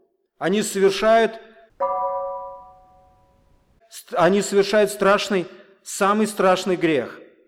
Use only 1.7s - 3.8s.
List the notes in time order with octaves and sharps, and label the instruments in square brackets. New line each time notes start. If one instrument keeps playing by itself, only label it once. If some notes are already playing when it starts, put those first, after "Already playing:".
[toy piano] C#5 F#5 B5 D6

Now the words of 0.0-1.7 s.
Они совершают,